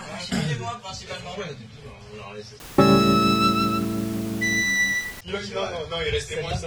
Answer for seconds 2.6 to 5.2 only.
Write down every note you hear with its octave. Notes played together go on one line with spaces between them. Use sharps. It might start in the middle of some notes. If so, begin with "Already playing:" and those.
C#2 A2 G3 C#4 E6
B6